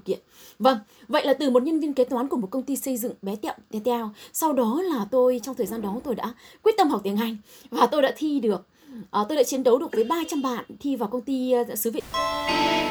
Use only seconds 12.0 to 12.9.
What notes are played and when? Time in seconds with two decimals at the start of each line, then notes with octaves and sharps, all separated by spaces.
12.14 D4 E5 C6
12.49 G1 D#4 E4 A5